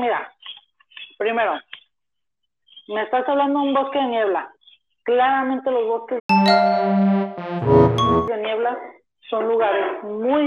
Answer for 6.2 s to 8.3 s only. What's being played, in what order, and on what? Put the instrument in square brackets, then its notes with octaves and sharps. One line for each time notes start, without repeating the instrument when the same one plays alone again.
[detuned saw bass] G3 [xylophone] A5
[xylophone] D#5 F5 F6
[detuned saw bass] F3
[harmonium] E2 C#3 [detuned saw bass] A#2
[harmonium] E2 [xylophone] C#6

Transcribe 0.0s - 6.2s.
mira, primero, me estás hablando de un bosque de niebla. Claramente los bosques